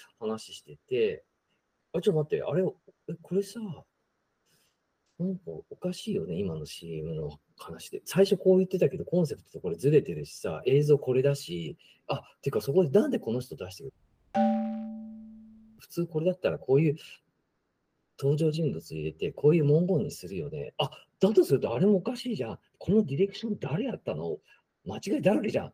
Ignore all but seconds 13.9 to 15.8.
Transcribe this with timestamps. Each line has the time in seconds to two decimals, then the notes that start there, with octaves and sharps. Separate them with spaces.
14.35 A3 D5 G5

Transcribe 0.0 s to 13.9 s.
話してて、あ、ちょっと待って、あれ、え、これさ、なんかおかしいよね、今の CM の話で。最初こう言ってたけど、コンセプトとこれずれてるしさ、映像これだし、あ、てかそこでなんでこの人出してる？